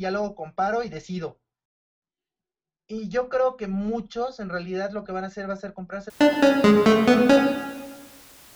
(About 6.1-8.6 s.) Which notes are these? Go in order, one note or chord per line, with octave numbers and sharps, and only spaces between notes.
D4
C#4
G#3
A3
B3
C#4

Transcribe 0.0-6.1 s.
ya luego comparo y decido. Y yo creo que muchos en realidad lo que van a hacer va a ser comprarse